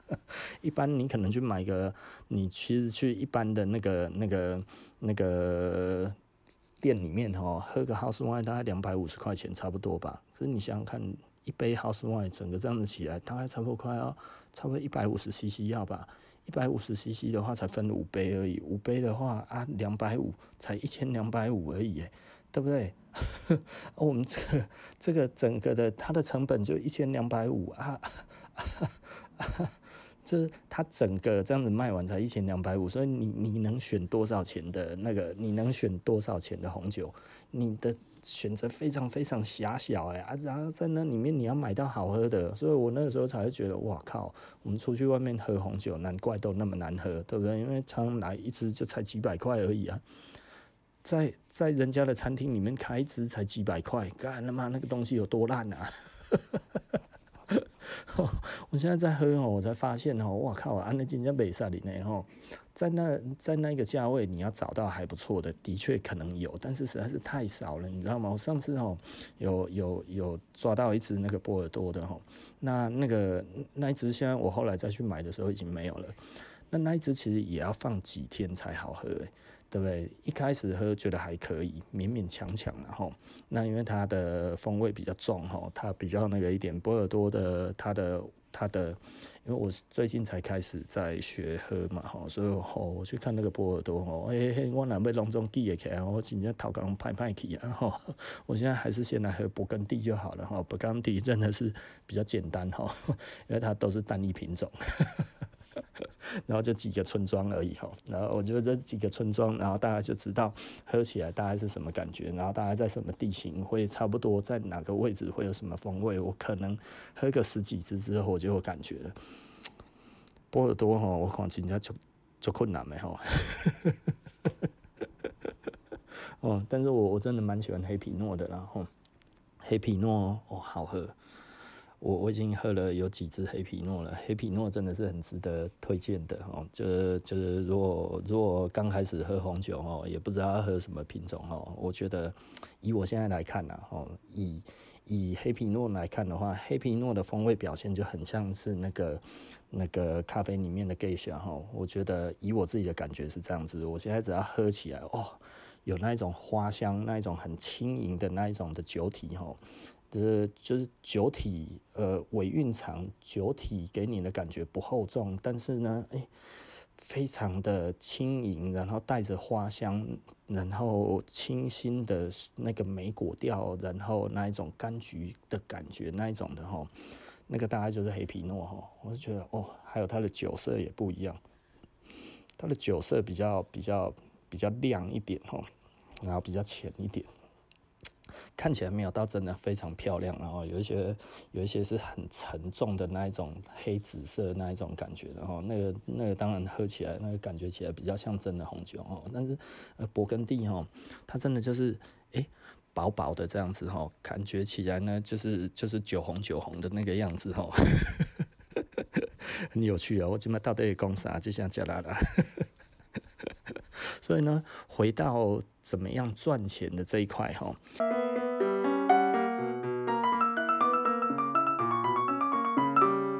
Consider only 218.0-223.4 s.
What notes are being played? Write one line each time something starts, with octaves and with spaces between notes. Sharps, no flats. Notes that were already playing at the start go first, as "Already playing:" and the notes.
Already playing: A#3 E5
B3
B3
G3
C#4
G3 F#5
A#3
B2
B2
A#3 A#5
B5
A#3
E6
E4 F#6
E6
B3 D6
E6
A#3 E6
E6
C#3
D6
E4 E6
E6
A#2 D6
C#6
B2 B5
C#6
C#4 E6
D6
A#3 C#6
C#6
C#3 B5
E6
G3 D6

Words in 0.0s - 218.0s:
一般你可能去买个，你其实去一般的那个、那个、那个 店里面哦，喝个 house wine 大概两百五十块钱差不多吧。可是你想想看。一杯 House Wine 整个这样子起来，大概差不多快哦 差不多一百五十 CC 要吧？一百五十 CC 的话才分五杯而已，五杯的话啊两百五才一千两百五而已，对不对？我们这个这个整个的它的成本就一千两百五啊。这它整个这样子卖完才一千两百五，所以你你能选多少钱的那个？你能选多少钱的红酒？你的选择非常非常狭小哎啊！然后在那里面你要买到好喝的，所以我那个时候才会觉得哇靠！我们出去外面喝红酒，难怪都那么难喝，对不对？因为常常来一支就才几百块而已啊，在在人家的餐厅里面开一支才几百块，干他妈那个东西有多烂啊！我现在在喝哦，我才发现哦，哇靠！安那金在北萨里内吼，在那在那个价位，你要找到还不错的，的确可能有，但是实在是太少了，你知道吗？我上次哦，有有有抓到一只那个波尔多的吼，那那个那一只，现在我后来再去买的时候已经没有了。那那一只其实也要放几天才好喝，对不对？一开始喝觉得还可以，勉勉强强，然后那因为它的风味比较重哈，它比较那个一点波尔多的它的。它的，因为我最近才开始在学喝嘛，吼，所以吼我去看那个波尔多吼，哎、欸，我哪被隆重记忆起来，我今天头刚拍拍起啊，吼，我现在还是先来喝勃艮第就好了，哈，勃艮第真的是比较简单，哈，因为它都是单一品种。然后就几个村庄而已哈，然后我觉得这几个村庄，然后大家就知道喝起来大概是什么感觉，然后大概在什么地形会差不多，在哪个位置会有什么风味，我可能喝个十几支之后我就有感觉了。波尔多哈，我看人家就就困难没哈，哦，但是我我真的蛮喜欢黑皮诺的，然后黑皮诺哦好喝。我我已经喝了有几支黑皮诺了，黑皮诺真的是很值得推荐的哦。就是就是，如果如果刚开始喝红酒哦，也不知道要喝什么品种哦，我觉得以我现在来看呐，哦，以以黑皮诺来看的话，黑皮诺的风味表现就很像是那个 那个咖啡里面的 Geisha 哈。我觉得以我自己的感觉是这样子，我现在只要喝起来哦，有那一种花香，那一种很轻盈的那一种的酒体哈。是就是酒体，呃，尾韵长，酒体给你的感觉不厚重，但是呢，诶、欸，非常的轻盈，然后带着花香，然后清新的那个莓果调，然后那一种柑橘的感觉，那一种的哈，那个大概就是黑皮诺哈，我就觉得哦，还有它的酒色也不一样，它的酒色比较比较比较亮一点哈，然后比较浅一点。看起来没有到真的非常漂亮，然后有一些有一些是很沉重的那一种黑紫色那一种感觉，然后那个那个当然喝起来那个感觉起来比较像真的红酒哦，但是呃勃艮第哈，它真的就是诶薄薄的这样子哈，感觉起来呢就是就是酒红酒红的那个样子哈，很有趣啊！我今麦到底讲啥？就像加拿大。所以呢，回到怎么样赚钱的这一块哈，